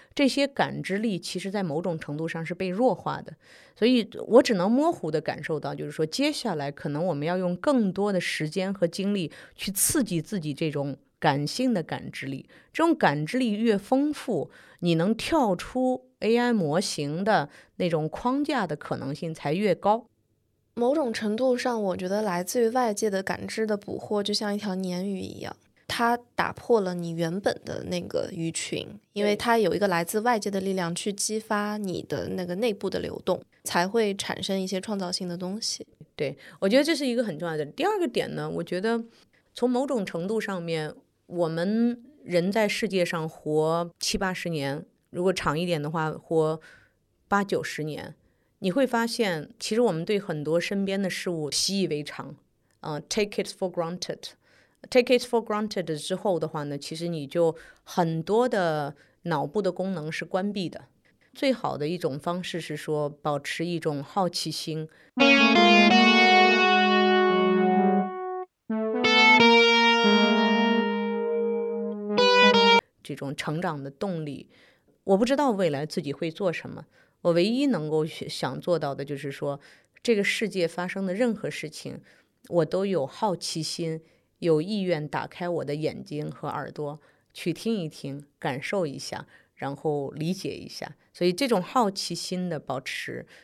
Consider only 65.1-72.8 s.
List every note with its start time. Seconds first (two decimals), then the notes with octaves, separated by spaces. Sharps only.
65.17 B3
65.21 A#3 C#4
65.38 A3
65.55 G#3 F4
65.73 G#3
65.91 F#4
67.30 F#3
67.53 F#3
67.77 G3
68.69 A3
68.93 B3
69.05 A4
69.16 B3
69.40 A#3 A#4
70.04 G#3
70.09 A3
70.22 A#3
70.32 A3
70.56 G#3
72.09 G#3
72.18 G3 B4
72.42 G#3
72.54 A#4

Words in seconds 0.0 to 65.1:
这些感知力，其实在某种程度上是被弱化的，所以我只能模糊的感受到，就是说接下来可能我们要用更多的时间和精力去刺激自己这种感性的感知力。这种感知力越丰富，你能跳出 AI 模型的 那种框架的可能性才越高。某种程度上，我觉得来自于外界的感知的捕获，就像一条鲶鱼一样。它打破了你原本的那个鱼群，因为它有一个来自外界的力量去激发你的那个内部的流动，才会产生一些创造性的东西。对我觉得这是一个很重要的。第二个点呢，我觉得从某种程度上面，我们人在世界上活七八十年，如果长一点的话，活八九十年。你会发现，其实我们对很多身边的事物习以为常，呃，take it for granted。Take it for granted 之后的话呢，其实你就很多的脑部的功能是关闭的。最好的一种方式是说，保持一种好奇心，